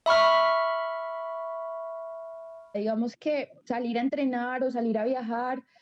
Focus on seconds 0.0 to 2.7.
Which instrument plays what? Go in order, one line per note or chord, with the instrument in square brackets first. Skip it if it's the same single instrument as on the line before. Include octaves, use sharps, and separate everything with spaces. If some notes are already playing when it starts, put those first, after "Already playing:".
[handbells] E5 B5 C#6 F6